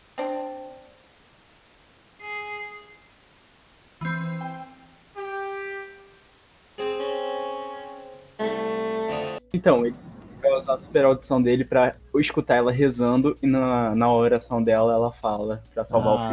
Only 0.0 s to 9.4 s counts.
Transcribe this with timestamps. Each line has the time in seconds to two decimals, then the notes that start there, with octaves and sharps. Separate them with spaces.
0.18 C4 D4
2.21 G#4
4.01 E3 C4
4.41 G5
5.17 G4
6.78 C4 G#4
7.00 C#4
8.39 C2 A3
9.08 F2 D3 D#6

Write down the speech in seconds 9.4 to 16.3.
Então, ele vai usar a super audição dele pra escutar ela rezando e na, na oração dela ela fala pra salvar Ah.